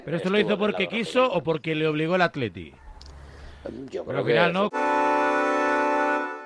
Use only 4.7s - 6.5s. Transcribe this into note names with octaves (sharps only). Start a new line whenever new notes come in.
C4 D4 F#4 A4 B4 A5